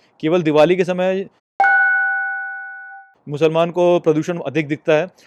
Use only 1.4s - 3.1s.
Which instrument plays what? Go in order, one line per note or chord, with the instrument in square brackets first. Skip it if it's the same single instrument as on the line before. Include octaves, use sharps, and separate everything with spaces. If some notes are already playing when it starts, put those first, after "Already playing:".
[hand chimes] G5 F#6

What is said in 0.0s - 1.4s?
केवल दिवाली के समय